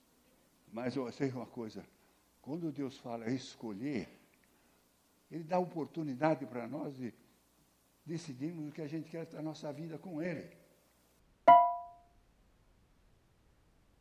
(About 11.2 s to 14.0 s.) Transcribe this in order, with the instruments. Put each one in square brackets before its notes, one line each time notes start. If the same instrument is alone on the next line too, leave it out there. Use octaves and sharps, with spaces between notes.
[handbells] E5 F5 B5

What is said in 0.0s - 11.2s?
Mas eu sei uma coisa, quando Deus fala escolher, Ele dá oportunidade para nós de decidirmos o que a gente quer da nossa vida com Ele.